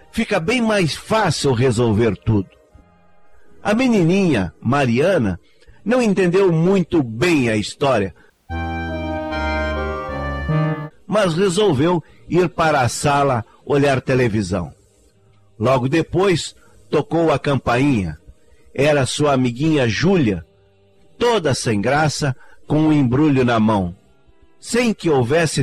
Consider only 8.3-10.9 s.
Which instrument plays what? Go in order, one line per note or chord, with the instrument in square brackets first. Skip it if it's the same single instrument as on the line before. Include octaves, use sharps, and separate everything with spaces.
[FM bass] E2 [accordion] G5
[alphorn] D#4
[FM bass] D2 [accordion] A#4 G5 C6
[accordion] G4 C#6 [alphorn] C5
[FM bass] C#2 [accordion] D5
[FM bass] D#3 [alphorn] D4